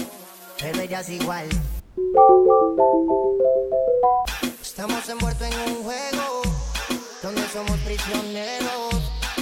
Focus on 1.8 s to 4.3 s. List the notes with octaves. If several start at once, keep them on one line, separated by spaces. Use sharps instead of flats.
F#4
A4 C5 G5 D6
F#4
A4 C5 G5 D6
E4
G4 C5 E5 A5
E4
G4 C5 E5 A5
G4
C5 E5
G4
C5 E5
B4
F#5 B5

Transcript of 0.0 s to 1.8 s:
Pero ella es igual.